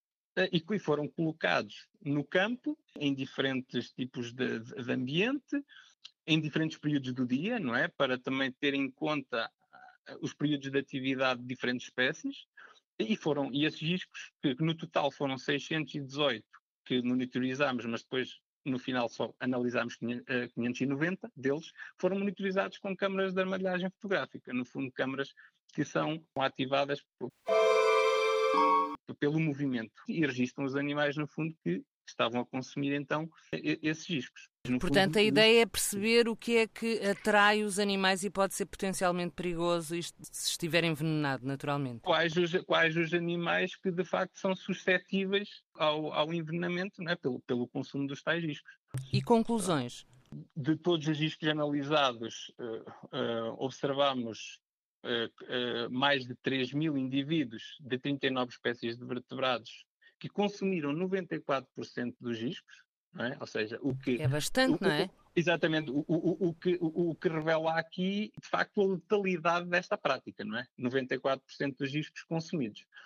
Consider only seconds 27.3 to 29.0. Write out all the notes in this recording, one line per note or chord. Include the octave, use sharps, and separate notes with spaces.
A4 B4 C5 E5 D6
D4 A#5 C#6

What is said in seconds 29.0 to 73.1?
pelo movimento e registram os animais, no fundo, que estavam a consumir então esses discos. No Portanto, fundo, a ideia é perceber o que é que atrai os animais e pode ser potencialmente perigoso se estiver envenenado, naturalmente. Quais os, quais os animais que de facto são suscetíveis ao, ao envenenamento né, pelo, pelo consumo dos tais discos. E conclusões? De todos os discos analisados, uh, uh, observamos uh, mais de 3 mil indivíduos de 39 espécies de vertebrados que consumiram 94% dos discos, é? ou seja, o que... É bastante, o, não é? Exatamente, o, o, que, o, que revela aqui, de facto, a letalidade desta prática, não é? 94% dos discos consumidos.